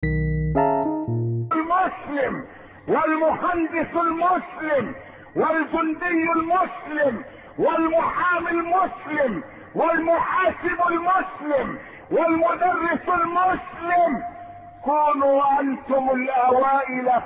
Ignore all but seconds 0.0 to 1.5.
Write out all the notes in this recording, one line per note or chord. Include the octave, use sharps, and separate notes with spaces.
B1 D#3 B6
C#4 G#4 E5 F5 A5 A#5
D#4
A#2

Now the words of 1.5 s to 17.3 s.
المسلم والمهندس المسلم والجندي المسلم والمحامي المسلم والمحاسب المسلم والمدرس المسلم. كونوا أنتم الأوائل